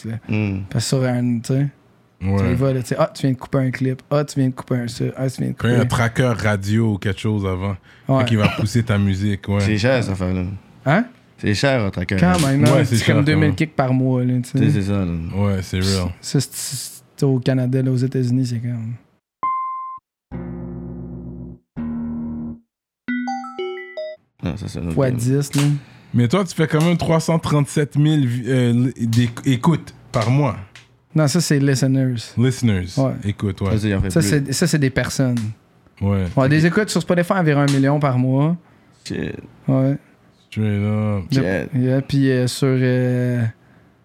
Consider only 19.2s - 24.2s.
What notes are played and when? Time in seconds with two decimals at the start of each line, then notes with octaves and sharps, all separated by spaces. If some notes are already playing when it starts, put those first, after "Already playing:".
19.43 C6
20.32 C2 B2 F3
21.77 E1 D#2 A#3
23.08 B3
23.27 G5
23.44 E6
23.59 F#4
23.77 B6
23.97 D#5